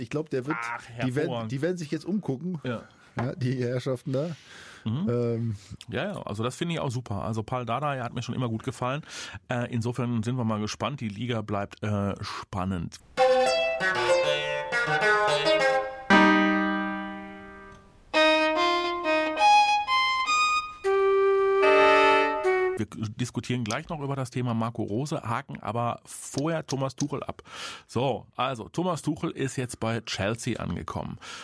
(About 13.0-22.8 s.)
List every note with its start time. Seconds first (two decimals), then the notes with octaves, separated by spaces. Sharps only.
13.17 B3
13.46 E5
13.80 F#3
13.95 A#2
14.09 C5
14.23 D3
14.72 A#3
14.87 D3
15.01 G#3
15.28 D3
15.45 D#4
15.60 C4
16.10 G3 D#4
18.14 D#4
18.56 F4
19.04 D#4
19.38 G#5
19.88 C6
20.26 D#6
20.84 G4
21.63 D4 A4 D#5
22.44 F#4